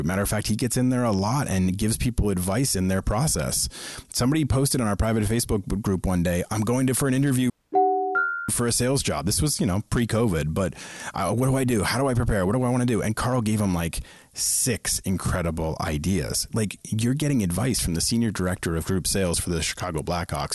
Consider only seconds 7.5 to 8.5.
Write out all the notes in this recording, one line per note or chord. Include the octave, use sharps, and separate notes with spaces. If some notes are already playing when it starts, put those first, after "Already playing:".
D#4 G4 F#5
F6 F#6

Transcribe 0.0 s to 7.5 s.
Matter of fact, he gets in there a lot and gives people advice in their process. Somebody posted on our private Facebook group one day, I'm going to for an interview